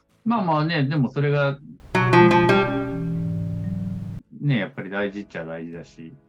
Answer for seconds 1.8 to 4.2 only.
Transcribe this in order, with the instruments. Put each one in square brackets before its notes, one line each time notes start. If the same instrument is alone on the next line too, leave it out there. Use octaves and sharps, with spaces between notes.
[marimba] B2 [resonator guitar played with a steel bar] F#3
[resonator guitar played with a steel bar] F3
[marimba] G#3
[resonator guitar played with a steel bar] F3
[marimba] B2
[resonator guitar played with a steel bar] G3
[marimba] C#4
E3
G#2
C#3
F#3
C#3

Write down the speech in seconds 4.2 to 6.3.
ね、やっぱり大事っちゃ大事だし。